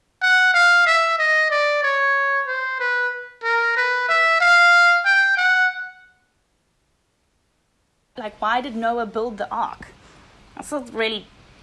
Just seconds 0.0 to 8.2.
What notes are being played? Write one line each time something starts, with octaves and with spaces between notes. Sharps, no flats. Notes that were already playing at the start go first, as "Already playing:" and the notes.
F#5
F5
E5
D#5
D5
C#5
C5
B4
A#4
B4
E5
F5
G5
F#5